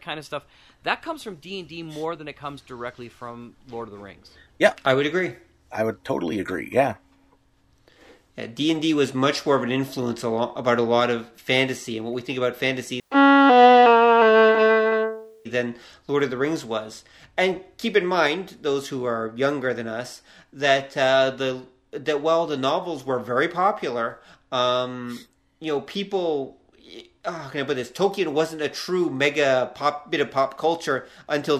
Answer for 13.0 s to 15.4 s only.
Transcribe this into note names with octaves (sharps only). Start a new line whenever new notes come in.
C#4
B3
A#3
A3
A3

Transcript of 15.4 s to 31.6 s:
than Lord of the Rings was. And keep in mind, those who are younger than us, that uh, the that while the novels were very popular, um, you know, people. Oh, how can I put this? Tolkien wasn't a true mega pop bit of pop culture until